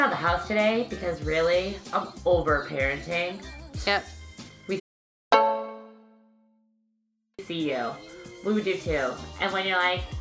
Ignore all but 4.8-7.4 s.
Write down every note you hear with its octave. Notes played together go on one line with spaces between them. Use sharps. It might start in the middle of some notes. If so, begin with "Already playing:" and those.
A3 A4 C#5